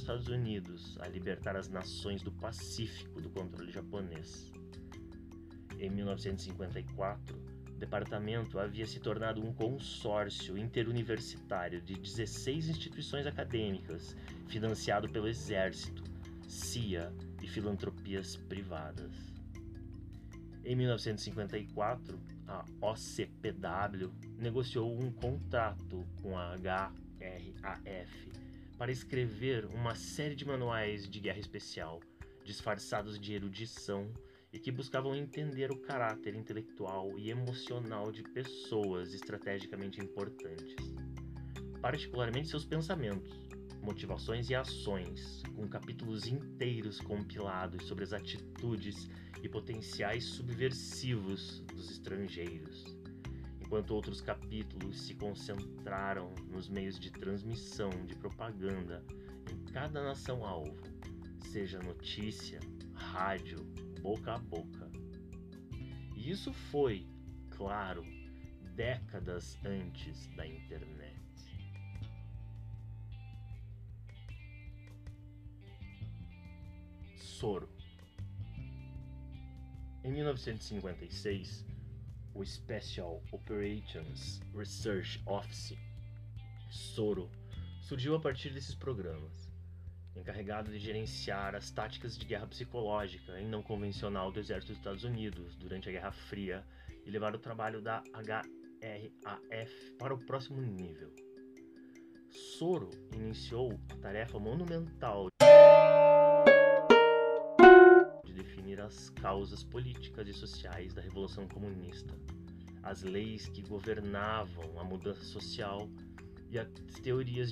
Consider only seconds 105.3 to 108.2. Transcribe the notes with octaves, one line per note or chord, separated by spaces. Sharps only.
D#3 D4 D#4
C#5
A#4
F4 F#4